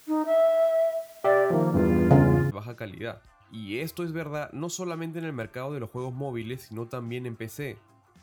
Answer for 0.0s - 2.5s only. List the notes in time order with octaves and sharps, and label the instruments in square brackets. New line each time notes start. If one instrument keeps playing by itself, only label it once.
[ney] D#4
E5
[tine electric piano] G4 E5 [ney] D5
[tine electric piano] D#3 F3 [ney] A#3
[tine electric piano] E2 G2 E3 [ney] F4
[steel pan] C#3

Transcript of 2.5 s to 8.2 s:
baja calidad. Y esto es verdad no solamente en el mercado de los juegos móviles, sino también en PC.